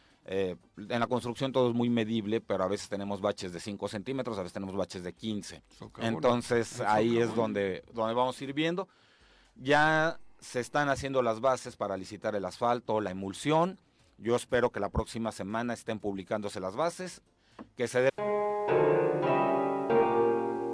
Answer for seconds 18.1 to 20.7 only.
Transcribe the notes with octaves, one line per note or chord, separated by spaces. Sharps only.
G#3
D3 D#3 F3 F#3
G3 C#4 D#5 E5
A#2 A#3 C#4 G4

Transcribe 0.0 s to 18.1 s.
Eh, en la construcción todo es muy medible, pero a veces tenemos baches de 5 centímetros, a veces tenemos baches de 15. Socavón. Entonces ahí es donde, donde vamos a ir viendo. Ya se están haciendo las bases para licitar el asfalto, la emulsión. Yo espero que la próxima semana estén publicándose las bases, que se dé